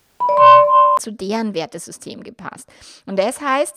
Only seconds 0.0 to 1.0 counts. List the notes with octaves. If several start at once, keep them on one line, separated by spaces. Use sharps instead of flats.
B5
D5
C6